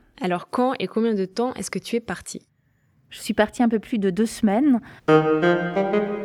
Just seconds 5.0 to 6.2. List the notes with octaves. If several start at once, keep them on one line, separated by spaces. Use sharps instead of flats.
D#3
F3
G3
G#3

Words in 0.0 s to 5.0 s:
Alors quand et combien de temps est-ce que tu es parti? Je suis partie un peu plus de deux semaines